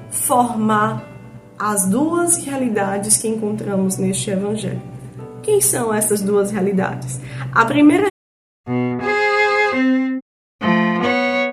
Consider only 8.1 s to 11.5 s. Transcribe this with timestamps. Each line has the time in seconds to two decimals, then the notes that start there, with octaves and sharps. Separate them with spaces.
8.67 B2
9.02 G#4 C5
9.74 C4
10.61 F3 A3
11.01 B3 C#5